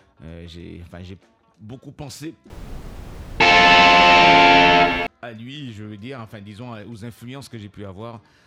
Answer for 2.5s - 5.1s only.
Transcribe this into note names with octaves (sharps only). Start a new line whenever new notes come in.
F4 A4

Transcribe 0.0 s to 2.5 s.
euh, j'ai, beaucoup pensé